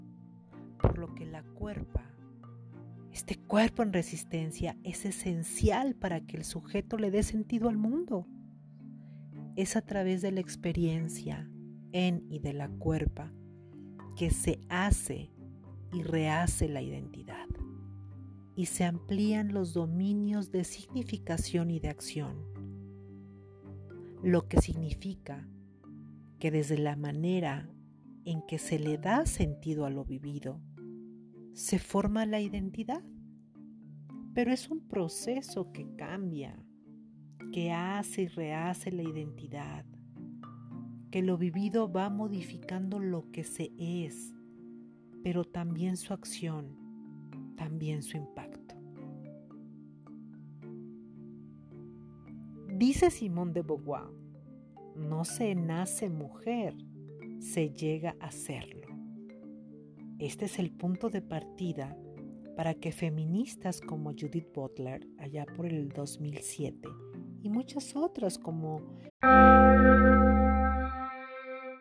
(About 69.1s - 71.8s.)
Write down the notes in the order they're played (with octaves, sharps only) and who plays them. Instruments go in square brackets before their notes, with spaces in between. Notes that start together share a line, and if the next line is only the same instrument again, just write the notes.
[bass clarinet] C#2 [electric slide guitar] C4